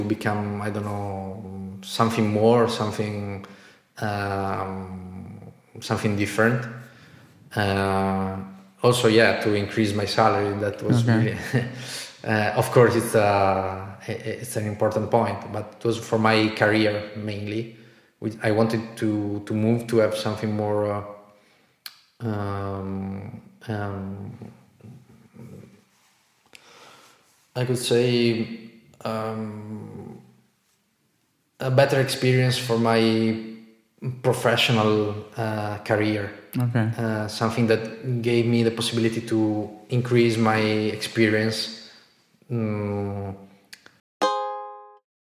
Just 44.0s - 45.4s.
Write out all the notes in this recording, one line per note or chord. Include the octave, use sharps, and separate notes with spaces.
G#4 C5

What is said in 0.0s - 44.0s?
become I don't know something more, something um, something different. Uh, also, yeah, to increase my salary. That was Okay. really, uh, of course, it's a it's an important point, but it was for my career mainly. I wanted to to move to have something more. Uh, um, um, I could say um, a better experience for my professional uh, career. Okay. Uh, something that gave me the possibility to increase my experience mm,